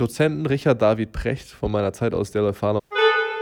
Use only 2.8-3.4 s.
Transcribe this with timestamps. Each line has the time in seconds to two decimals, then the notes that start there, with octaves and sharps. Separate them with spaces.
2.91 G#4
2.94 B4
2.96 A4